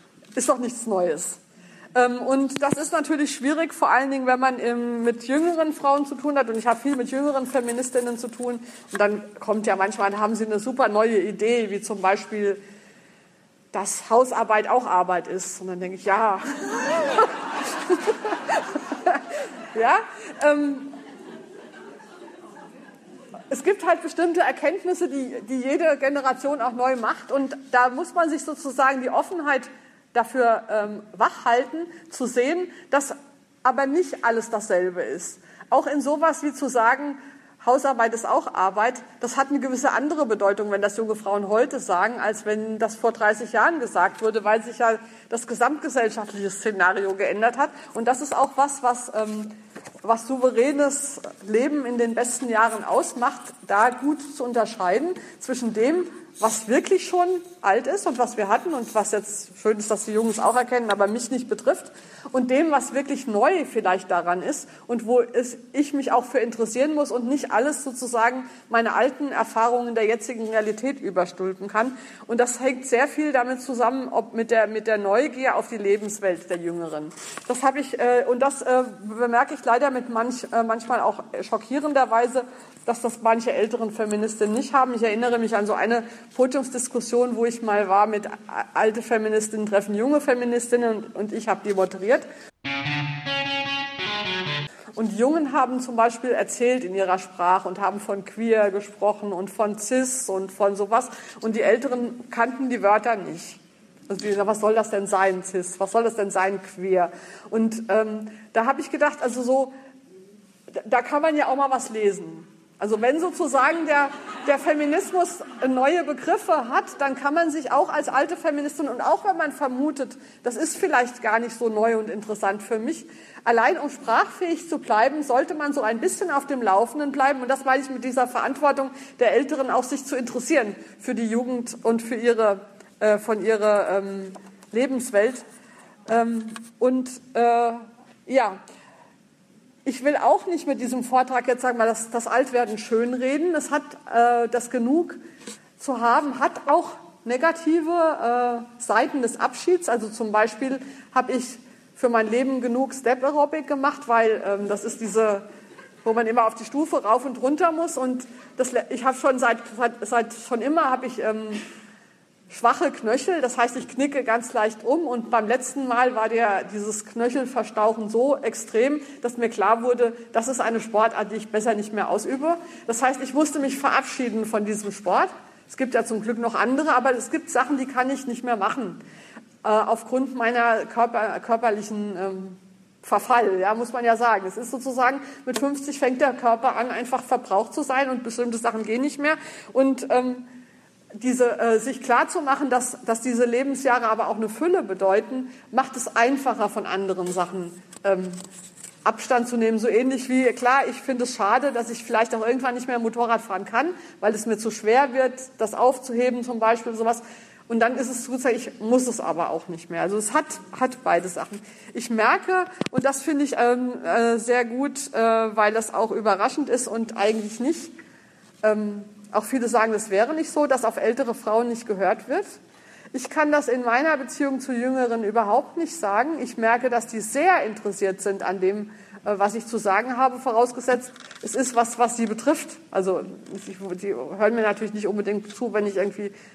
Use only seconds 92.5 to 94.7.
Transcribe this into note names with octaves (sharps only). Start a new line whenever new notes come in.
C#3
D3
C#4
C#4
C#4
F#3
G#3
F#3
D3